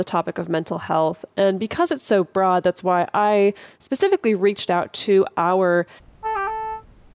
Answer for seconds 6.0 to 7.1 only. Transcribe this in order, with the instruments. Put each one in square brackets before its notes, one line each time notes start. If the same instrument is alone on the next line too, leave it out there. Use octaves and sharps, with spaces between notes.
[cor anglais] A4
G4
A4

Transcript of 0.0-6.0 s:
topic of mental health. And because it's so broad, that's why I specifically reached out to our